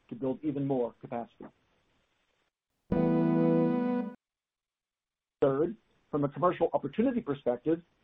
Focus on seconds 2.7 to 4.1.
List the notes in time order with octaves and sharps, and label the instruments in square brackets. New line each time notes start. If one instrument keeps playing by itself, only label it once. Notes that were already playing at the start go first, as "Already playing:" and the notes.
[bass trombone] E3 [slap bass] G3 A3 [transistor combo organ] B3